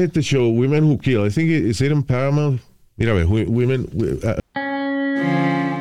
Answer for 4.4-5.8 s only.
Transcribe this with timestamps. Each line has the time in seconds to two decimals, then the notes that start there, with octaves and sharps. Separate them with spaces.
4.56 C#4
5.18 D3 F3